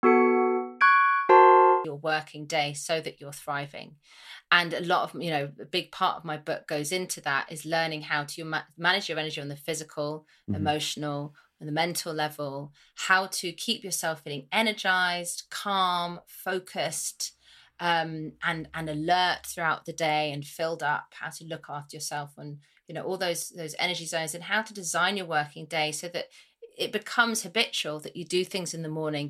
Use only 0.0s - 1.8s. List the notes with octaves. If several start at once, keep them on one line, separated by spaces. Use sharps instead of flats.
B3 F#4 A4 C#7
C#6 F#6 G#6 D7
F#4 A#4 C5 A5 C6